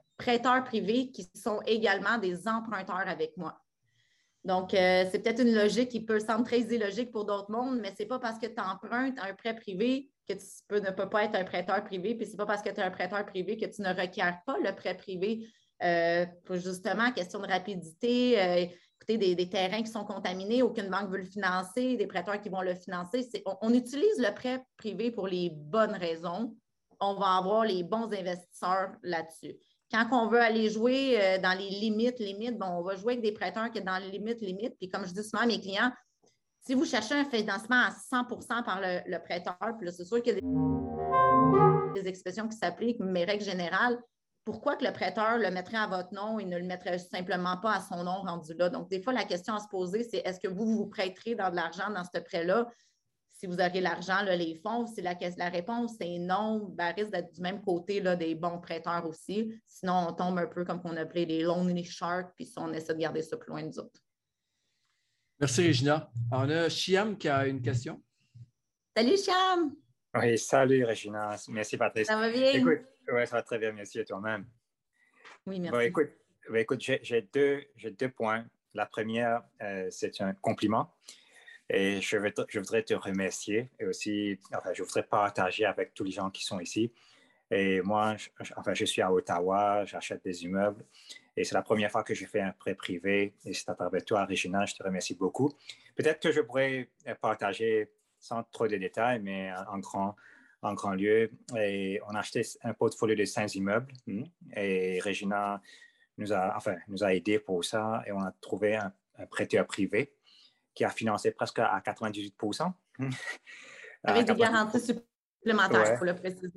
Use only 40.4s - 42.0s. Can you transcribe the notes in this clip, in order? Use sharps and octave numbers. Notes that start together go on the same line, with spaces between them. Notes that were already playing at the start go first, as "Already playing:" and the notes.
Already playing: F2
D#3
D#2
D#3
D#2
C3 C5
F2
D#3
G4
D#3 G#4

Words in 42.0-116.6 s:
a des expressions qui s'appliquent, mais règle générale, pourquoi que le prêteur le mettrait à votre nom et ne le mettrait simplement pas à son nom rendu là? Donc, des fois, la question à se poser, c'est est-ce que vous vous prêterez dans de l'argent dans ce prêt-là? si vous aurez l'argent, les fonds, si la, la réponse est non, ben, risque d'être du même côté là, des bons prêteurs aussi. Sinon, on tombe un peu comme qu'on appelait les lonely sharks, puis on essaie de garder ça plus loin des autres. Merci, Regina. On a Chiam qui a une question. Salut, Chiam! Oui, salut, Regina. Merci, Patrice. Ça va bien? Écoute, oui, ça va très bien. Merci à toi-même. Oui, merci. écoute, écoute j'ai deux, deux points. La première, euh, c'est un compliment. Et je, je, voudrais te remercier et aussi, enfin, je voudrais partager avec tous les gens qui sont ici. Et moi, je, enfin, je suis à Ottawa, j'achète des immeubles et c'est la première fois que je fais un prêt privé et c'est à travers toi, Regina, je te remercie beaucoup. Peut-être que je pourrais partager sans trop de détails, mais en grand, en grand lieu. Et on a acheté un portfolio de cinq immeubles hmm, et Regina nous a, enfin, nous a aidé pour ça et on a trouvé un prêteur privé qui a financé presque à 98 Avec des garanties supplémentaires, pour le préciser.